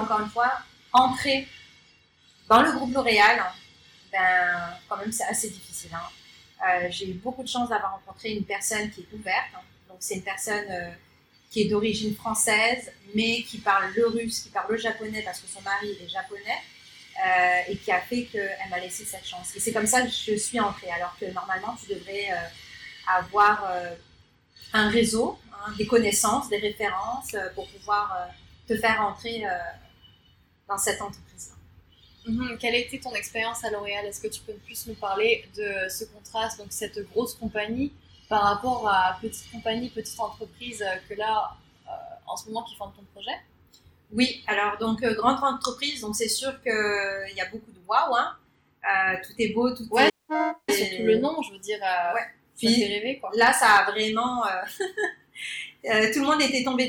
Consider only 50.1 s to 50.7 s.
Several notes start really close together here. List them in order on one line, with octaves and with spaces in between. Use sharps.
D#4 F5 E4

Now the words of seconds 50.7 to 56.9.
est... surtout le nom, je veux dire. ouais. Puis, rêver, quoi. là, ça a vraiment... Euh, tout le monde était tombé